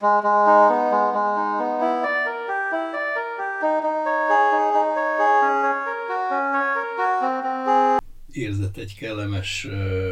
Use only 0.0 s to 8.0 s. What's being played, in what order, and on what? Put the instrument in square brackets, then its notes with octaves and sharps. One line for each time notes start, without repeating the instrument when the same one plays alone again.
[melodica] G#3
G#3
D#4
B3
G#3
G#3
D#4
B3
E4
D5
A#4
G4
E4
D5
A#4
G4
D#4
D#4
C#5
G#4
D#4
D#4
C#5
G#4
C#4
C#5
A#4
F#4
C#4
C#5
A#4
F#4
C4
C4
G#4